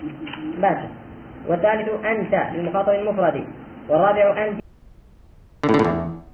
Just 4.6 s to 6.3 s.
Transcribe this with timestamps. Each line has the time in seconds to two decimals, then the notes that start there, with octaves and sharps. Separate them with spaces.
5.63 D3
5.69 A2
5.74 D3
5.79 A2
5.84 E2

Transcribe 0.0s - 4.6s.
باشا. والثالث أنت للمخاطب المفرد والرابع أنت